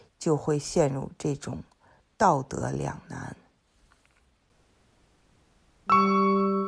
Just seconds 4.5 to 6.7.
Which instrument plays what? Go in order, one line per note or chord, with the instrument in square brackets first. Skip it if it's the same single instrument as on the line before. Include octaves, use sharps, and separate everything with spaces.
[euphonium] G3 [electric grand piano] C#6 E6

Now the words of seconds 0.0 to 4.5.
就会陷入这种道德两难，